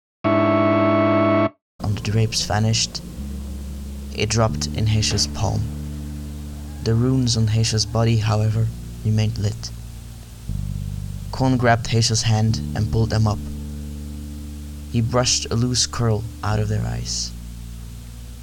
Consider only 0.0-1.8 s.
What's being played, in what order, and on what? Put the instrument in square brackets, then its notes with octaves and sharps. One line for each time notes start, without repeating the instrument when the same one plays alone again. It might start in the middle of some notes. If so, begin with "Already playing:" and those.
[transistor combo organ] G#2 D4 E4 E5 C#6